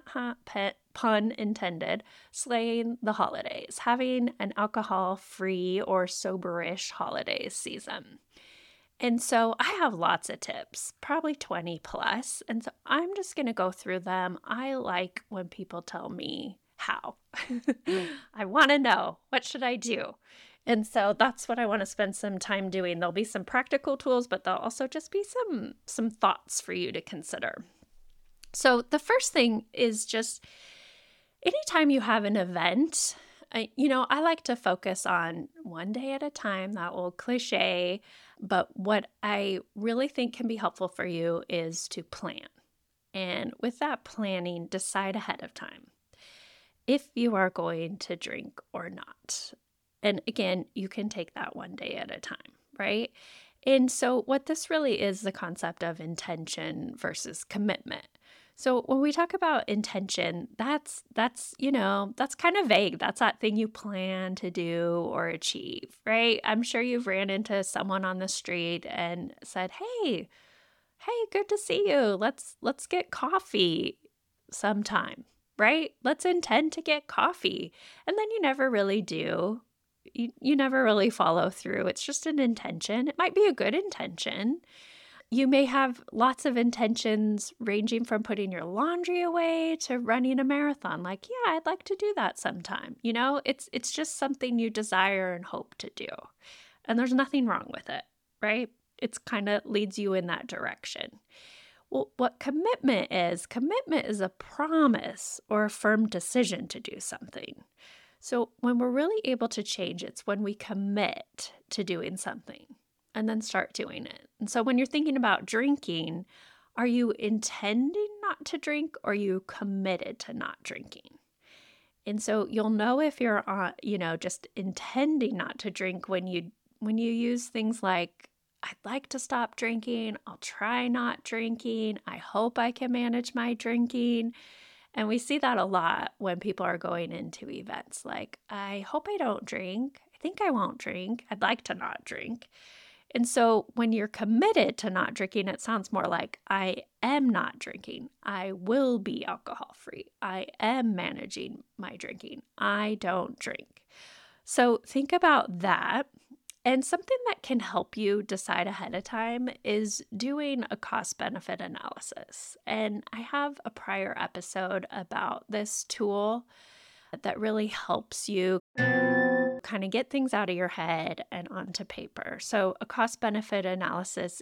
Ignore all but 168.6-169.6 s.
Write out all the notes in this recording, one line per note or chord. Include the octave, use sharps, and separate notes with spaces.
B2 F3 B3 C4 A6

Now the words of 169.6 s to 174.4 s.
kind of get things out of your head and onto paper. So, a cost benefit analysis